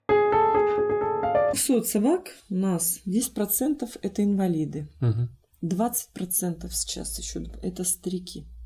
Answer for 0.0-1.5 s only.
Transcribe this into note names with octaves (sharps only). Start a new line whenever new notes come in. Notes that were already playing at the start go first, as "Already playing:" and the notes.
G#4
A4
G#4
G#4
G#4
A4
F5
D5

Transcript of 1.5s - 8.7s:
200 собак у нас 10% это инвалиды. Мгм. 20% сейчас еще это старики,